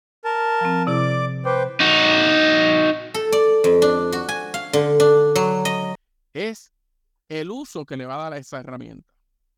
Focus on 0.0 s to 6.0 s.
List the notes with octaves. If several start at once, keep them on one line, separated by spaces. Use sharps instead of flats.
A#4 A5
F3 C4
C3 E4 G#4 D5 D6
B4 C5 G5 D6
D#4 F#4
A4
D5
F2
D4
F#4
G#5
F5
D3
D4
F#3
D#5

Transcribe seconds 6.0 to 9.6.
es el uso que le va a dar a esa herramienta.